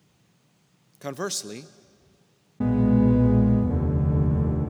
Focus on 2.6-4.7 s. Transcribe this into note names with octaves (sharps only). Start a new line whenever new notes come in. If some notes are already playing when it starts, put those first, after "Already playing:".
Already playing: B1 A#2 G#3 B3
F1 D#2 D3